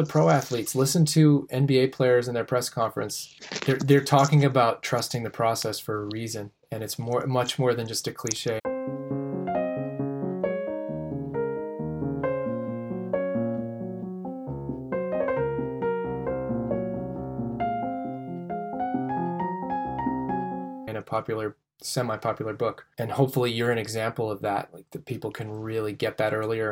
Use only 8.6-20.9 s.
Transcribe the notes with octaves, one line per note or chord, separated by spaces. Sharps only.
C4 C5
C#3
C#3
F#3
F5
C4 D#5
C#3
C#3
F#3
G#3 C#5
D#4
D#2
C#3
G#3 A#4
D#4
D#2
C#3
C#4 C5
A#2
A#2
F#3
C#4 C#5
A#2
A#2
F#3
F#3
C4
C#2
C3
F#3 C5
C4 D#5
C#5
C5
C#2 A#4
C3
F#3 A#4
C2
C2 C5
A#2
F#3 C#5
C2
C2
A#2
G#3 F5
C4
C3
F3
G#3 F5
C4
F#5
C3
G#5
F3
F#3 A#5
C4
G#5
C2
A#5
C3
F#3 G#5
C4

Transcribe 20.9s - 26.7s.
in a popular semi-popular book. And hopefully, you're an example of that. Like that people can really get that earlier